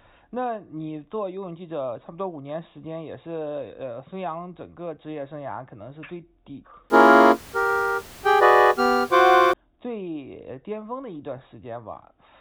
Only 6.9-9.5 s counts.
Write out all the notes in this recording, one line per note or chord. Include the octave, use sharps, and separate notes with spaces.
A#3 C#4 E4 F4 G#4 A#4
G4 A#4
G4 G#4 G5
F#4 G#4 B4 D5 D#5
B3 G4 F6
F4 F#4 C5 F#5 D6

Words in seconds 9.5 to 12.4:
最巅峰的一段时间吧。